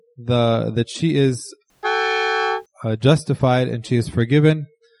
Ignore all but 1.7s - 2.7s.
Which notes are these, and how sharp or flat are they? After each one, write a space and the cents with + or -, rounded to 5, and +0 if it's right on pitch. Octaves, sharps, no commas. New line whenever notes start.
F#4 +30 A4 +0 G5 +45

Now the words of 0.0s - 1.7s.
the, that she is